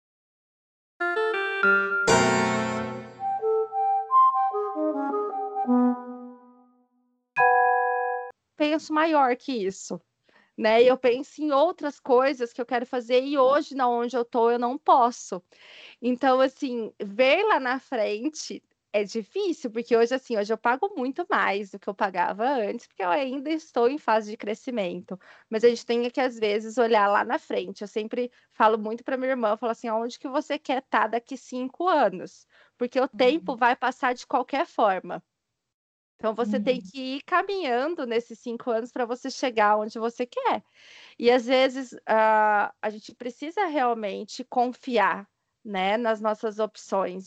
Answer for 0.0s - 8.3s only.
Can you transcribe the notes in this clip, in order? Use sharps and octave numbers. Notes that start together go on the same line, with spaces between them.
F4
A4
G4
G3 F6
F#2 B2 F#3 A3 C4 A#4 A#5
G5
A4
G5
C6
G5
G#4
D#4
C#4
G#4
G5
G5
B3
B4 F#5 G5 B5 G#6 D#7